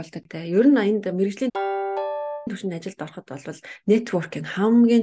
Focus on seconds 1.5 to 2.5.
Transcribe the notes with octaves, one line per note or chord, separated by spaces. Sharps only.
G4 D5 G5 B5 F6
D5 A5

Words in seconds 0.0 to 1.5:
болдог те. Ер нь энд мэрэгжлийн